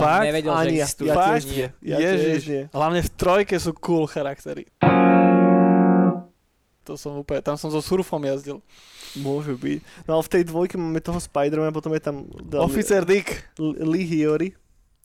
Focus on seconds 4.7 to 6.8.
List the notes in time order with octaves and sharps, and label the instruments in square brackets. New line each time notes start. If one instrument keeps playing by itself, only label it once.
[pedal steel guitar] F3 F#3 A#3 C#4